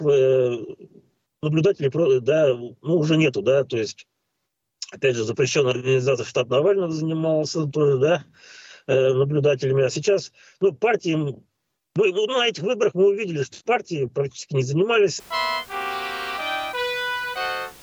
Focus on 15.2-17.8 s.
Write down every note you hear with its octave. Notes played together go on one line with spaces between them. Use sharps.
A#3 B3 E5 B5 C6
A#3 C4 F#4 G4
D4 E4 D#5 G5
B4
F#4 A4 C5 D#5 F#5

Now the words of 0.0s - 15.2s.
э, наблюдателей, да, ну, уже нету, да, то есть, опять же, запрещенная организация штат Навального занимался тоже, да, э, наблюдателями, а сейчас, ну, партии мы, ну, на этих выборах мы увидели, что партии практически не занимались